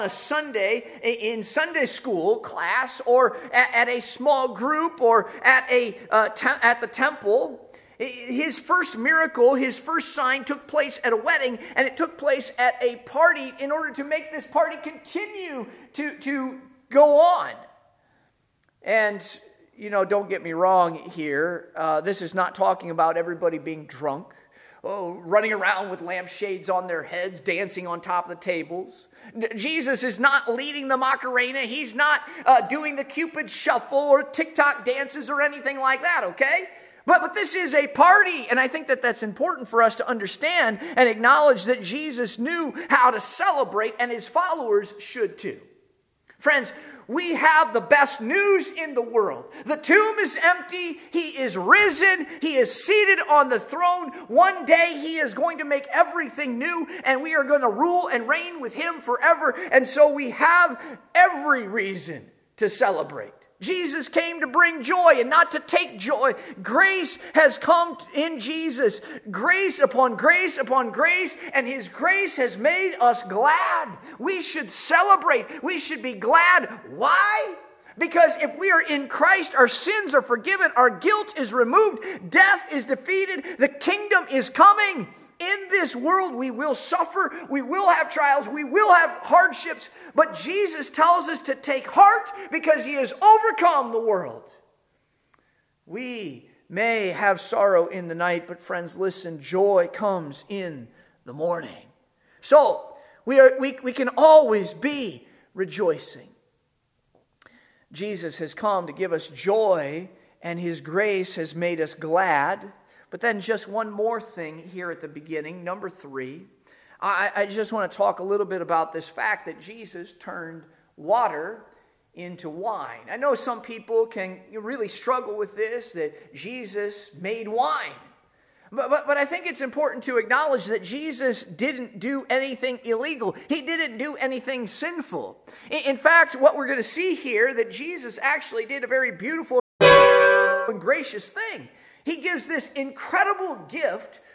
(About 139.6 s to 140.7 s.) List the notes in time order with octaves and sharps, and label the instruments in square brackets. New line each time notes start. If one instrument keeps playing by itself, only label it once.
[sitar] G3 B4 C#5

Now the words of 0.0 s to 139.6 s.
a Sunday in Sunday school class or at, a small group or at, a, uh, te- at the temple. His first miracle, his first sign took place at a wedding, and it took place at a party in order to make this party continue to, to go on. And, you know, don't get me wrong here. Uh, this is not talking about everybody being drunk oh, running around with lampshades on their heads, dancing on top of the tables. Jesus is not leading the Macarena. He's not uh, doing the Cupid shuffle or TikTok dances or anything like that, okay? But, but this is a party, and I think that that's important for us to understand and acknowledge that Jesus knew how to celebrate, and his followers should too. Friends, we have the best news in the world. The tomb is empty. He is risen. He is seated on the throne. One day he is going to make everything new and we are going to rule and reign with him forever. And so we have every reason to celebrate. Jesus came to bring joy and not to take joy. Grace has come in Jesus. Grace upon grace upon grace, and His grace has made us glad. We should celebrate. We should be glad. Why? Because if we are in Christ, our sins are forgiven, our guilt is removed, death is defeated, the kingdom is coming. In this world, we will suffer, we will have trials, we will have hardships, but Jesus tells us to take heart because he has overcome the world. We may have sorrow in the night, but friends, listen, joy comes in the morning. So, we, are, we, we can always be rejoicing. Jesus has come to give us joy, and his grace has made us glad. But then, just one more thing here at the beginning, number three. I, I just want to talk a little bit about this fact that Jesus turned water into wine. I know some people can really struggle with this, that Jesus made wine. But, but, but I think it's important to acknowledge that Jesus didn't do anything illegal. He didn't do anything sinful. In, in fact, what we're going to see here, that Jesus actually did a very beautiful